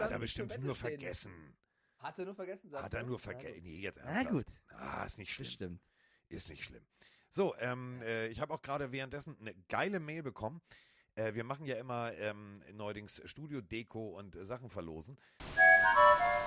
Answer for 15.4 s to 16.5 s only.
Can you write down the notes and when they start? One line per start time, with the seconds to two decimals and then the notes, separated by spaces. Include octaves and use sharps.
15.58 E5 F#5 G#6
15.83 A#5 C6 F#6 G6
15.95 D5 B5 C#6 E6
16.18 F5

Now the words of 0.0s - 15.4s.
Hat er bestimmt nur stehen. vergessen. Hat er nur vergessen, sagst Hat er nur Na vergessen. Nee, jetzt Na ernsthaft. gut, Ah, ist nicht schlimm. bestimmt. Ist nicht schlimm. So, ähm, äh, ich habe auch gerade währenddessen eine geile Mail bekommen. Äh, wir machen ja immer ähm, neuerdings Studio-Deko und äh, Sachen verlosen.